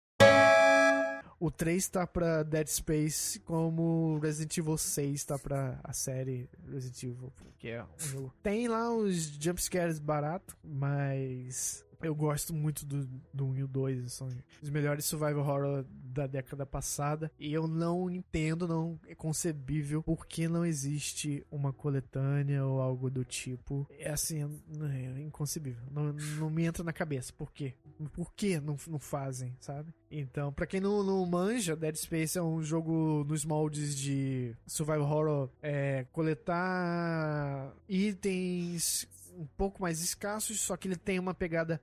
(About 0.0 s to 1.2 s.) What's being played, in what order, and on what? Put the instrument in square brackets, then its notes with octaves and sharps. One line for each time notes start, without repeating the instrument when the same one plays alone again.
[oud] C#4 [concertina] E5 G#5 D6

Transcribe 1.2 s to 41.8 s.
o 3 tá pra Dead Space como Resident Evil 6 tá pra a série Resident Evil, que é um jogo. Tem lá os jumpscares barato, mas eu gosto muito do, do 1 e o 2, são os melhores survival horror da década passada. E eu não entendo, não é concebível por que não existe uma coletânea ou algo do tipo. É assim, é inconcebível. Não, não me entra na cabeça. Por quê? Por que não, não fazem, sabe? Então, pra quem não, não manja, Dead Space é um jogo nos moldes de survival horror, é, coletar itens um pouco mais escassos, só que ele tem uma pegada.